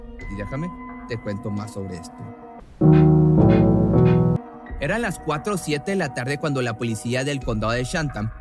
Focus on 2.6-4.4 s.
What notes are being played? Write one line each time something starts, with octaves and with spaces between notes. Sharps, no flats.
D#2 D#3 F#3
B1 A2 E3
E2 B2 F#3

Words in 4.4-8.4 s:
Eran las 4 o 7 de la tarde cuando la policía del condado de Shantam